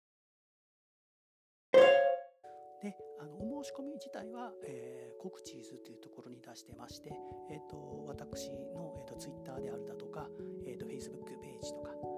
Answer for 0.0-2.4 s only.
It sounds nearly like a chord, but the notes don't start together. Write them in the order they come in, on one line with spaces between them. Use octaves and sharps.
C5 C#5 F5